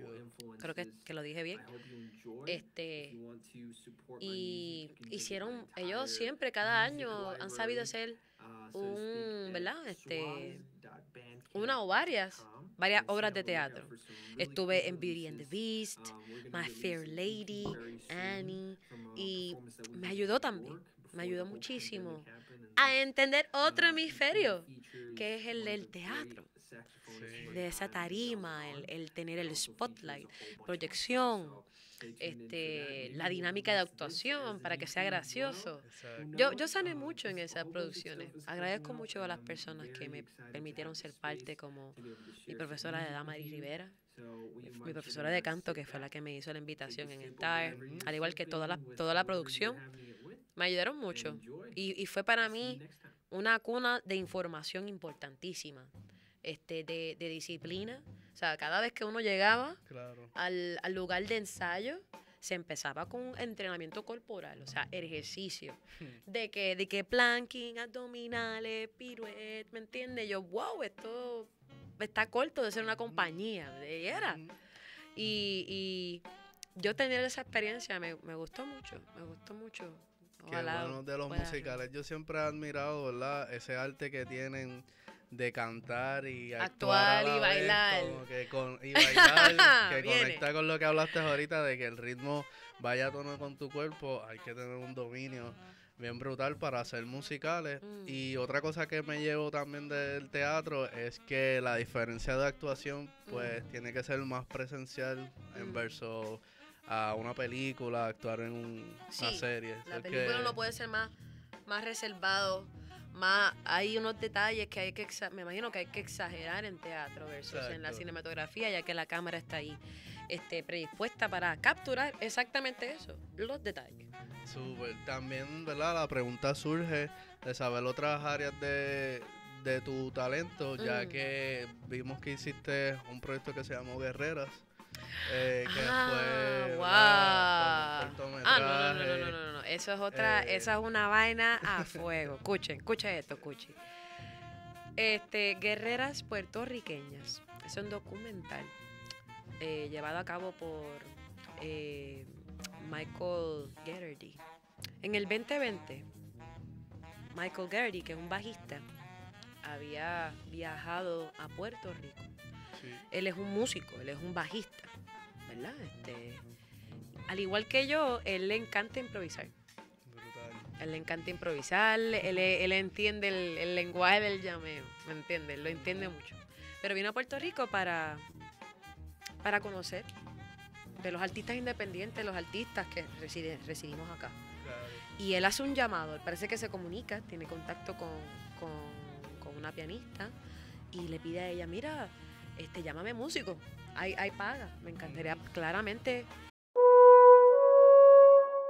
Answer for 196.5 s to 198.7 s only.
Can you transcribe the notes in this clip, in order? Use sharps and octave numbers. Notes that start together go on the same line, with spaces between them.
B4
C#5